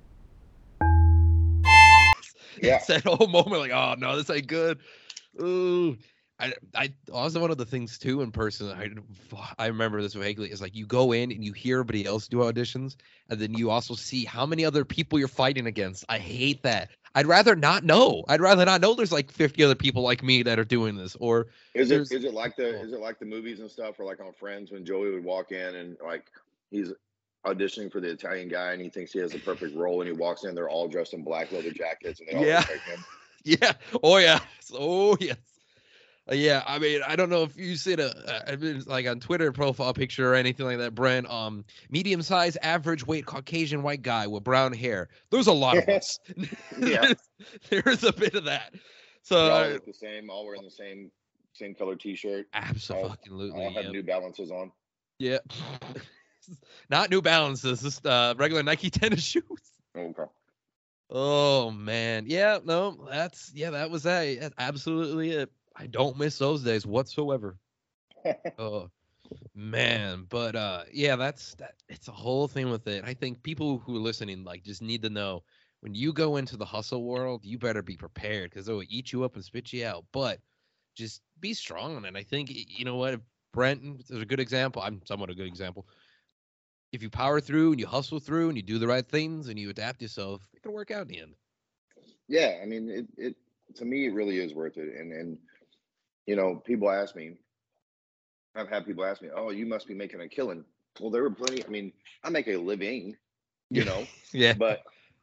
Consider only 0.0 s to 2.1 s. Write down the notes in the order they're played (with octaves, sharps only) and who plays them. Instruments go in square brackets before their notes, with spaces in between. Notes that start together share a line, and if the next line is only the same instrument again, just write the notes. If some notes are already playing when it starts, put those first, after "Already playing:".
[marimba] E2
[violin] A5 C6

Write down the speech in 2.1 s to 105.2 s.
yeah, it's that whole moment like, "Oh no, this ain't good." Ooh, I, I also one of the things too in person. I I remember this vaguely is like you go in and you hear everybody else do auditions, and then you also see how many other people you're fighting against. I hate that. I'd rather not know. I'd rather not know there's like 50 other people like me that are doing this. Or is it is it like the oh. is it like the movies and stuff, or like on Friends when Joey would walk in and like he's auditioning for the Italian guy and he thinks he has a perfect role and he walks in, they're all dressed in black leather jackets and they all yeah. him. Yeah. Oh yeah. Oh yes. Uh, yeah, I mean, I don't know if you see a, uh, like on Twitter profile picture or anything like that, Brent. Um, medium size, average weight, Caucasian white guy with brown hair. There's a lot of us. yeah, there's a bit of that. So all look the same, all wearing the same same color T-shirt. Absolutely, all, all have yep. New Balances on. Yeah, not New Balances, just uh, regular Nike tennis shoes. Okay. Oh man, yeah, no, that's yeah, that was that. That's absolutely it. I don't miss those days whatsoever. oh man, but uh yeah, that's that it's a whole thing with it. I think people who are listening like just need to know when you go into the hustle world, you better be prepared because they'll eat you up and spit you out. But just be strong on it. I think you know what Brent is a good example. I'm somewhat a good example. If you power through and you hustle through and you do the right things and you adapt yourself, it can work out in the end. Yeah, I mean, it, it to me it really is worth it. And and you know, people ask me, I've had people ask me, oh, you must be making a killing. Well, there were plenty. I mean, I make a living, you know, yeah, but